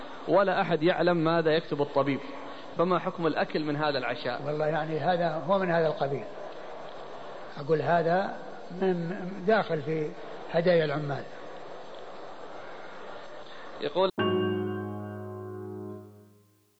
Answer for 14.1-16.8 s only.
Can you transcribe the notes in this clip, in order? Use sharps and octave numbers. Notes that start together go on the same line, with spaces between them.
G#2 F#3 G#3 C#6 G6 F7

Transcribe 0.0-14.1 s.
ولا أحد يعلم ماذا يكتب الطبيب فما حكم الأكل من هذا العشاء؟ والله يعني هذا هو من هذا القبيل. أقول هذا من داخل في هدايا العمال. يقول